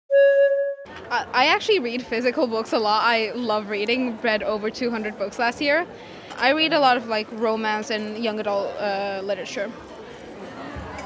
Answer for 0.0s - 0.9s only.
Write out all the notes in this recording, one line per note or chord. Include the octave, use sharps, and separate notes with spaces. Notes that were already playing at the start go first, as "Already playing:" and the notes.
C#5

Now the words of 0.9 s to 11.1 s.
I actually read physical books a lot. I love reading. Read over 200 books last year. I read a lot of like romance and young adult uh, literature.